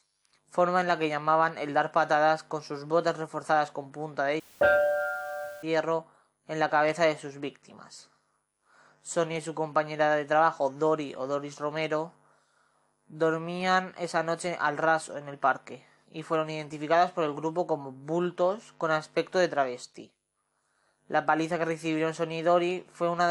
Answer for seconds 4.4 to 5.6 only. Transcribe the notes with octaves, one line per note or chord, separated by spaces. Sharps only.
D5 F#5 F6 G6